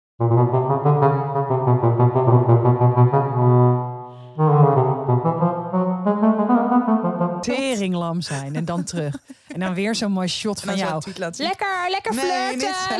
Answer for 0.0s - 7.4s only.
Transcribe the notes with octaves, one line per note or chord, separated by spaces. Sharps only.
A#2
A#2
B2
C3
C#3
D3
C#3
C#3
C3
B2
A#2
B2
C3
A#2
B2
A#2
B2
B2
B2
C#3
B2
D#3
D3
C#3
C3
B2
E3
F3
F#3
G#3
A3
G#3
B3
A#3
B3
A3
F3
F3